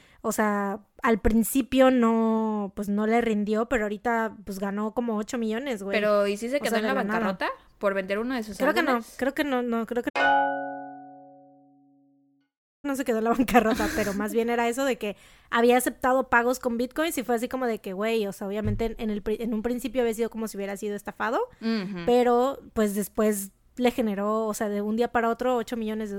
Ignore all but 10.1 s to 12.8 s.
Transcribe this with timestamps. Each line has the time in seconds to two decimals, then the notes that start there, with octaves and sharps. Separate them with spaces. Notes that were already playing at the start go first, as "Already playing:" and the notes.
10.16 C#3 C#4 F#5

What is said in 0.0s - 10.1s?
o sea, al principio no, pues no le rindió, pero ahorita pues ganó como 8 millones, güey. Pero ¿y si se O quedó sea, en la nada. bancarrota por vender uno de sus Creo que no, creo que no, no, creo que